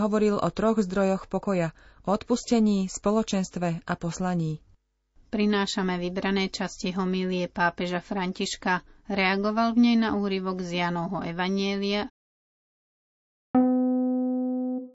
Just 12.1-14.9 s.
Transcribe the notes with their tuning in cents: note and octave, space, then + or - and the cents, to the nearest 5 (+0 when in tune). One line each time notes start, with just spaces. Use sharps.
B3 +45